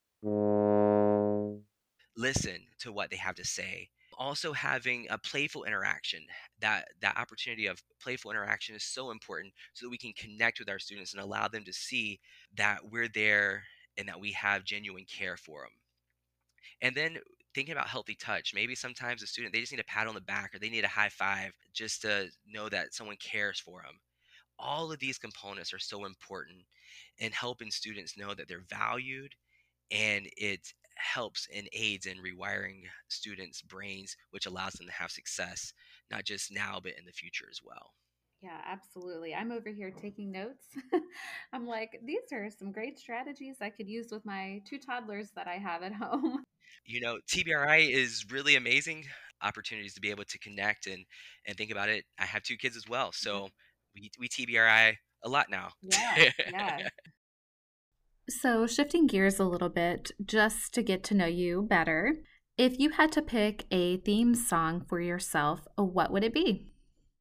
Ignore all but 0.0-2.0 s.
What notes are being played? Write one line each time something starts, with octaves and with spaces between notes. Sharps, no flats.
G#2